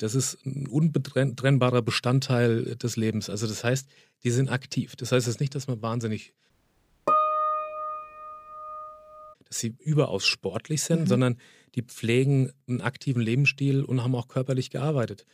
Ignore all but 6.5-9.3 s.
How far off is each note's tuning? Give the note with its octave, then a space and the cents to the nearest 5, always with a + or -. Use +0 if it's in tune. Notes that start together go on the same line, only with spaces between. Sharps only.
D#5 -20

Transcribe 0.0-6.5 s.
Das ist ein untrennbarer Bestandteil des Lebens. Also das heißt, die sind aktiv. Das heißt jetzt nicht, dass man wahnsinnig